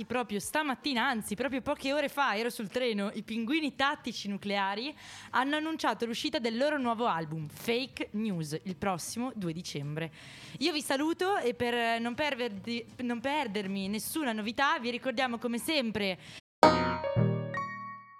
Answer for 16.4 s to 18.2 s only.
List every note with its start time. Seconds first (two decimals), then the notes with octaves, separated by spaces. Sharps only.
16.63 F2 B2 D#4 C#7
17.04 C#5 D5
17.16 A#2 D#3 G3
17.54 C#6 A#6